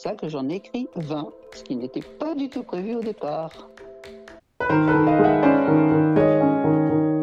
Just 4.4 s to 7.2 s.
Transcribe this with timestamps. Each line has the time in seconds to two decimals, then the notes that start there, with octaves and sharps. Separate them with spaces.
4.60 B4
4.69 D#3 A#4 C5
4.88 A4 B4
4.94 D#3
5.07 D#5 F5
5.19 G#3
5.24 E5 F#5
5.43 C#4 C5 D5
5.67 D#3
5.91 D#3
6.16 G#3 C#5 D#5
6.41 C#4
6.64 D#3
6.89 D#3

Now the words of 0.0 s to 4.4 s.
ça que j'en ai écrit 20, ce qui n'était pas du tout prévu au départ